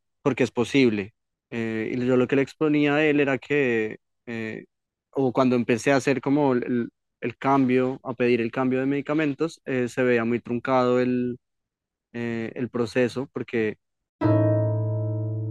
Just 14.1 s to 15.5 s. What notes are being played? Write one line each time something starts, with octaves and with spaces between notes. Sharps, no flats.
A2 D#4 E4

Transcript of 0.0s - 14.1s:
porque es posible. Eh, y yo lo que le exponía a él era que, o cuando empecé a hacer como el, el, cambio, a pedir el cambio de medicamentos, se veía muy truncado el, el proceso porque